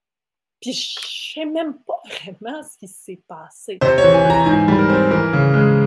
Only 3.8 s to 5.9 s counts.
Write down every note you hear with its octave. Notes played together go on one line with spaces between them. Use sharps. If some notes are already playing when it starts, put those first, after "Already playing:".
C3 C5
C#5
E3
G#5
E3
A#5
G#2 G#5
G3
A#4
C4
E3 A#4
C#3
G#3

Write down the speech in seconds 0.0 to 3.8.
Puis je sais même pas vraiment ce qui s'est passé.